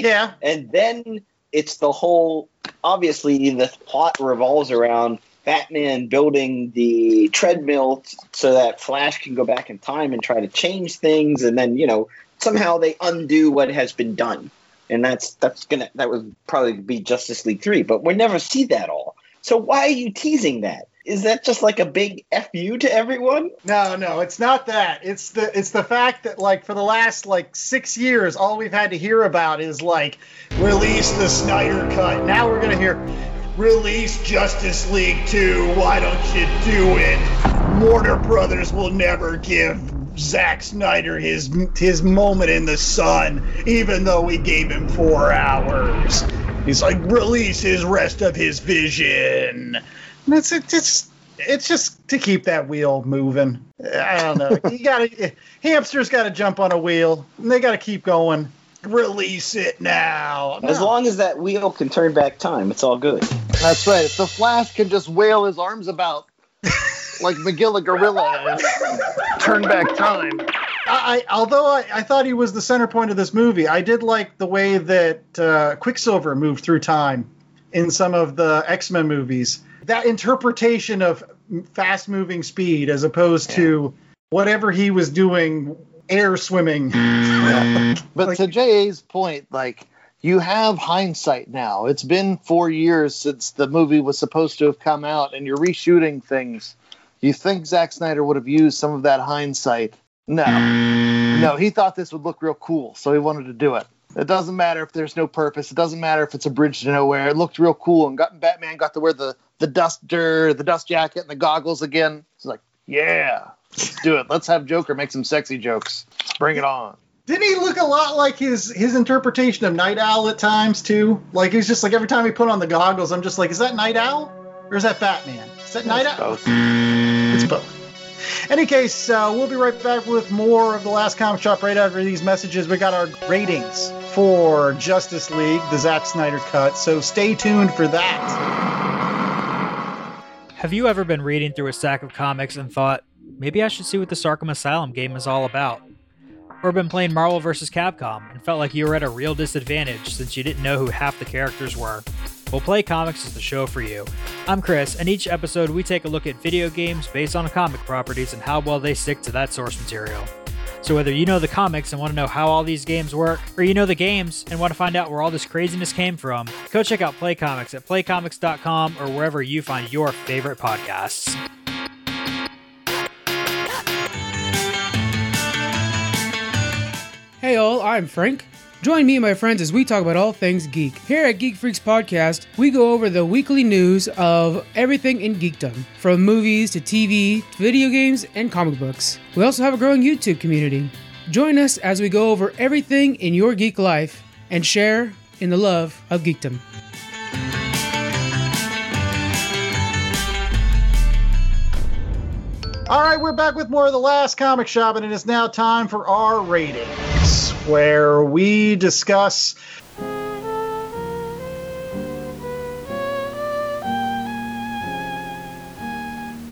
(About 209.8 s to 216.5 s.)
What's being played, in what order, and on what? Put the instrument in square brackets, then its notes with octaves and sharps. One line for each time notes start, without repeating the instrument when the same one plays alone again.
[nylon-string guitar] C3 E3 G#3 C4 E4 [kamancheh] G#4
[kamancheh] A4
[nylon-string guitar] D#2 C#3 F3 [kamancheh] A#4
[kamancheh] C5
[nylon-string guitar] D2 D3 G3 A#3 D4
[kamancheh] B4
[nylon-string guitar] A#2 G3 C4 F4 [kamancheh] C#5
[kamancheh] D5
[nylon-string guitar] A#2 G3 A#3 [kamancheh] G5
[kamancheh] G#5
[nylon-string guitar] C3 F3 G#3 C#4
[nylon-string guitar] D#2 D#3 G3 A#3 [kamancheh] G#5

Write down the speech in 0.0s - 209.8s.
Yeah. And then it's the whole obviously the plot revolves around Batman building the treadmill so that Flash can go back in time and try to change things and then, you know, somehow they undo what has been done. And that's that's gonna that would probably be Justice League 3, but we never see that all. So why are you teasing that? Is that just like a big FU to everyone? No, no, it's not that. It's the it's the fact that like for the last like six years, all we've had to hear about is like release the Snyder cut. Now we're gonna hear release Justice League 2. Why don't you do it? Warner Brothers will never give Zack Snyder his his moment in the sun, even though we gave him four hours. He's like release his rest of his vision. And it's it's it's just to keep that wheel moving. I don't know. You gotta hamsters got to jump on a wheel. And they got to keep going. Release it now. As long as that wheel can turn back time, it's all good. That's right. If the Flash can just wail his arms about like Magilla Gorilla and turn back time. I, I although I, I thought he was the center point of this movie, I did like the way that uh, Quicksilver moved through time in some of the X Men movies. That interpretation of fast moving speed as opposed to whatever he was doing, air swimming. Mm. But Like- to JA's point, like you have hindsight now. It's been four years since the movie was supposed to have come out, and you're reshooting things. You think Zack Snyder would have used some of that hindsight? No, mm. no. He thought this would look real cool, so he wanted to do it. It doesn't matter if there's no purpose. It doesn't matter if it's a bridge to nowhere. It looked real cool, and got, Batman got to wear the the duster, the dust jacket, and the goggles again. It's like, yeah, let's do it. Let's have Joker make some sexy jokes. Let's bring it on. Didn't he look a lot like his his interpretation of Nite Owl at times too? Like he's just like every time he put on the goggles, I'm just like, is that Nite Owl or is that Batman? Is that Nite Owl? Both. It's both. Any case, uh, we'll be right back with more of the last comic shop right after these messages. We got our ratings for Justice League, the Zack Snyder cut, so stay tuned for that. Have you ever been reading through a stack of comics and thought, maybe I should see what this Arkham Asylum game is all about? Or been playing Marvel vs. Capcom and felt like you were at a real disadvantage since you didn't know who half the characters were? Well, Play Comics is the show for you. I'm Chris, and each episode we take a look at video games based on comic properties and how well they stick to that source material. So whether you know the comics and want to know how all these games work, or you know the games and want to find out where all this craziness came from, go check out Play Comics at playcomics.com or wherever you find your favorite podcasts. Hey all, I'm Frank. Join me and my friends as we talk about all things geek. Here at Geek Freaks Podcast, we go over the weekly news of everything in geekdom, from movies to TV, to video games, and comic books. We also have a growing YouTube community. Join us as we go over everything in your geek life and share in the love of geekdom. All right, we're back with more of the last comic shop, and it is now time for our ratings, where we discuss